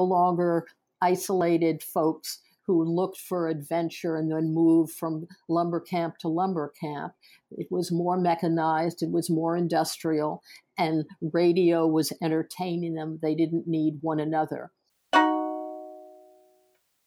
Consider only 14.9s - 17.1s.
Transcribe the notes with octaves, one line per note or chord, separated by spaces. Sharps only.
D#4 F#4 F#5